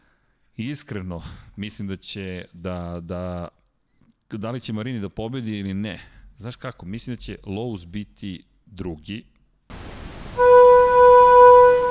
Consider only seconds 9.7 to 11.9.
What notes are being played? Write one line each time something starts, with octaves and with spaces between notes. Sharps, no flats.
B4